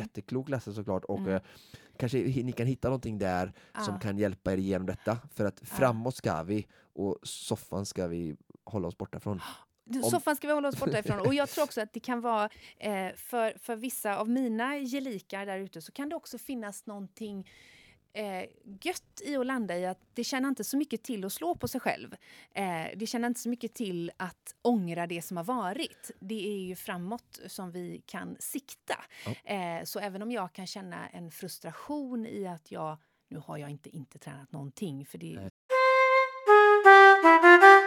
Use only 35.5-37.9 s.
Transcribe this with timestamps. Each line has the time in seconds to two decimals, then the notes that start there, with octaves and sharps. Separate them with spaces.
35.71 C5
36.47 G#4
36.84 G4
37.23 E4
37.42 F4
37.61 G4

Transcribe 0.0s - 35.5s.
jätteklok Lasse såklart och Mm. eh, kanske ni kan hitta någonting där som Ja. kan hjälpa er igenom detta för att framåt ska vi och soffan ska vi hålla oss borta från. Om- Soffan ska vi hålla oss borta ifrån. Och jag tror också att det kan vara, eh, för, för vissa av mina gelikar där ute så kan det också finnas någonting eh, gött i att landa i att det tjänar inte så mycket till att slå på sig själv. Eh, det tjänar inte så mycket till att ångra det som har varit. Det är ju framåt som vi kan sikta. Eh, så även om jag kan känna en frustration i att jag nu har jag inte inte tränat någonting, för det, Nej.